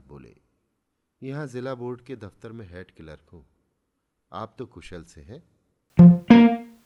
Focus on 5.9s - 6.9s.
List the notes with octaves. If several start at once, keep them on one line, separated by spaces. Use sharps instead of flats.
F3
A#3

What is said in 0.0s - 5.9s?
बोले, यहाँ जिला बोर्ड के दफ्तर में हेड क्लर्क हूँ। आप तो कुशल से हैं।